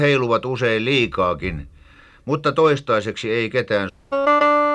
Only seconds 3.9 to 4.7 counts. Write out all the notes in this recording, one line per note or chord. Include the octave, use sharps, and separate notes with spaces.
C#4
D4
D4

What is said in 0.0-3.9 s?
heiluvat usein liikaakin, mutta toistaiseksi ei ketään